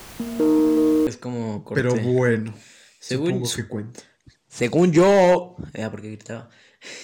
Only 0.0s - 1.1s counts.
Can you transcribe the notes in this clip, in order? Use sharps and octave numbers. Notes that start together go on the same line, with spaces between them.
A#3
D#4 A#4
A#3
D#4 A#4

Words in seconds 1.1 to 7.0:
es como corte. Pero bueno, Según supongo su- que cuenta. Según yo. Ah, porque gritaba.